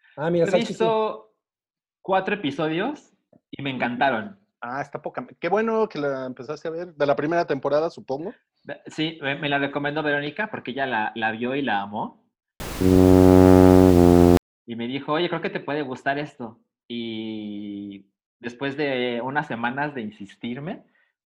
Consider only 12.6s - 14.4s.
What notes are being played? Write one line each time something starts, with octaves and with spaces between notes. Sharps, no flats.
F#2
F2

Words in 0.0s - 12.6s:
Ah, mira, He sí. visto cuatro episodios y me encantaron. Ah, está poca. Qué bueno que la empezaste a ver. De la primera temporada, supongo. Sí, me la recomendó Verónica porque ella la, la vio y la amó.